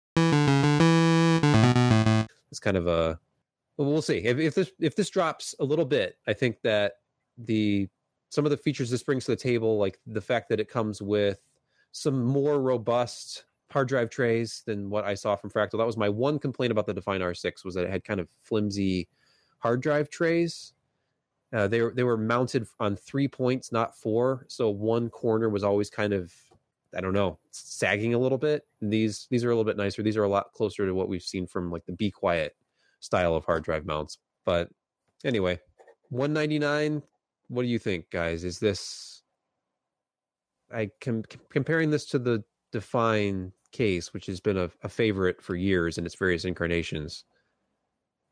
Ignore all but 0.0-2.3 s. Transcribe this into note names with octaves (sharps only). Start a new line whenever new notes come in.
E3
D3
C#3
D3
E3
D3
A2
B2
B2
A2
A2